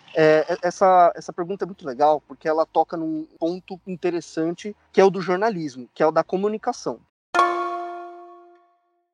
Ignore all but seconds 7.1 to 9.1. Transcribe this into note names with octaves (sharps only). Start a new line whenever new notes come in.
F4 C#6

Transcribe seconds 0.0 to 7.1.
É, essa, essa pergunta é muito legal, porque ela toca num ponto interessante, que é o do jornalismo, que é o da comunicação.